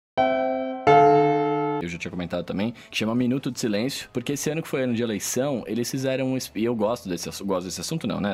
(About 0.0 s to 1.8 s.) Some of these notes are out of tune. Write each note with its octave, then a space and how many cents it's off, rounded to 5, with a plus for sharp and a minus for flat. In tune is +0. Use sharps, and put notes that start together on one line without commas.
C4 +0 E5 +0 G5 -45
D3 +45 A4 -25 F5 +0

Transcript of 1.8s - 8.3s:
Eu já tinha comentado também, que chama Minuto de Silêncio, porque esse ano que foi ano de eleição, eles fizeram um. E eu gosto desse, gosto desse assunto, não, né?